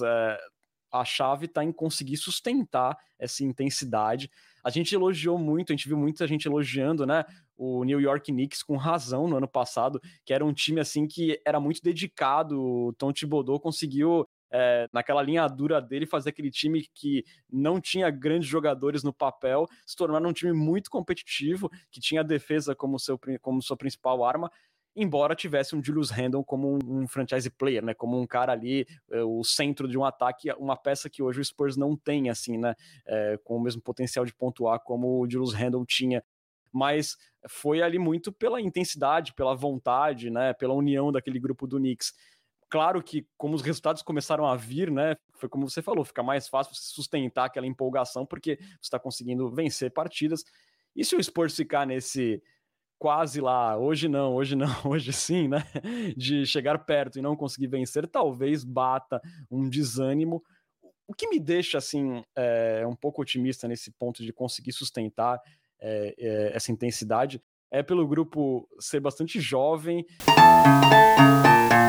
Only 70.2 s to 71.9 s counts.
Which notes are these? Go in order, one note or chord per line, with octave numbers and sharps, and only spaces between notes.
A#5
E2 A5
C#3
A#5
A3 A5
C#3 A#5
A#2 A5
A#2